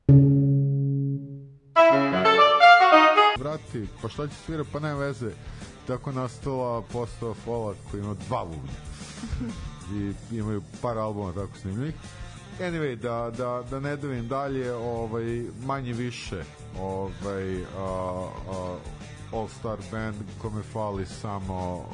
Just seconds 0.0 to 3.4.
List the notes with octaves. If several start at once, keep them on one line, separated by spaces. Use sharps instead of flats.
C#3
E4
C#3
F#2
A4
D5
F5
F#4
D#4
G#4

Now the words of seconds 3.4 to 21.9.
vrati, pa šta će svira, pa nema veze. Tako nastala postava Fola koji ima dva bubnja. I imaju par albuma tako snimljenih. Anyway, da, da, da ne davim dalje, ovaj, manje više ovaj, a, a, All Star Band kome fali samo